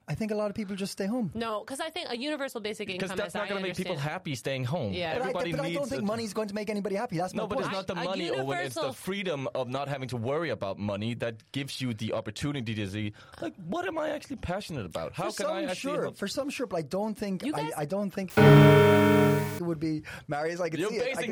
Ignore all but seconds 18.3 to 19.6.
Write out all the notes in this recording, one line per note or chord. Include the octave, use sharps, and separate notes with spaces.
G#2 D3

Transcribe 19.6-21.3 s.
it would be. Marius, I could You're see it. I basing